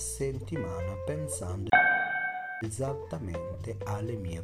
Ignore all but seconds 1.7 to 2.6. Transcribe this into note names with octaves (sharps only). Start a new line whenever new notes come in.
F#5 G6